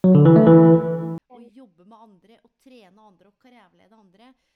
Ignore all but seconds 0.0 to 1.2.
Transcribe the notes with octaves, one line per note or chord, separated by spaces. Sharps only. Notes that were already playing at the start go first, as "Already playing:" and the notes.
F#3
D3
E3
A3
E3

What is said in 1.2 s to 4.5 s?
Og jobbe med andre, og trene andre, og karrierelede andre.